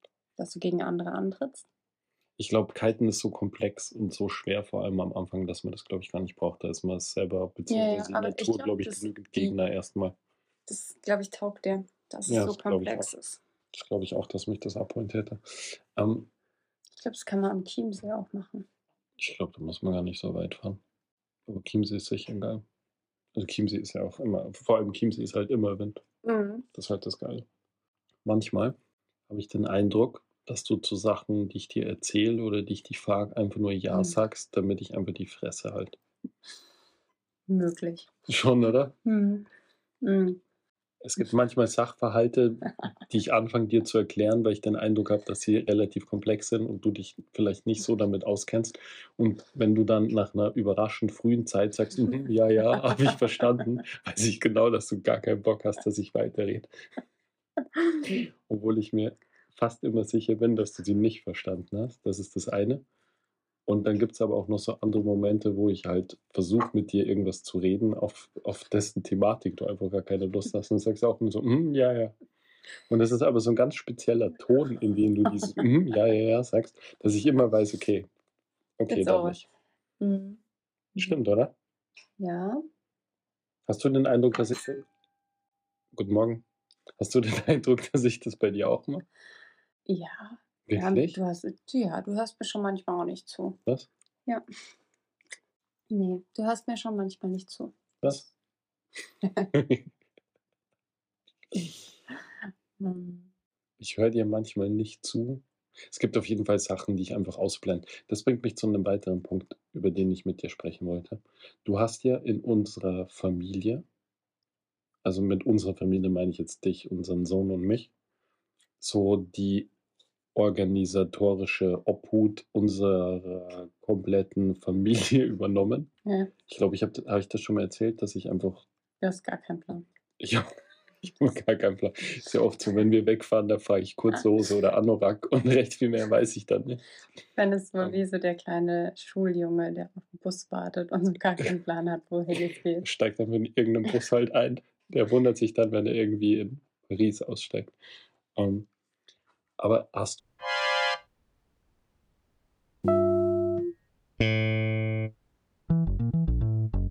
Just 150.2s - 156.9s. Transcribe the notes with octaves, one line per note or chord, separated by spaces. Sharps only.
C5 D5 F5 G#5 B5 C6
G2 F4 E5
A2
E3
F#1
A#2
E3
A#1
A2
F#1